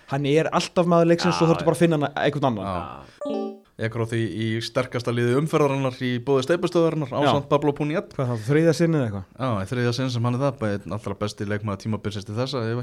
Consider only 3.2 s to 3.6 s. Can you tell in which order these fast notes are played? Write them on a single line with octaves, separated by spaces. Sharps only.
D5 C#4 A3 G4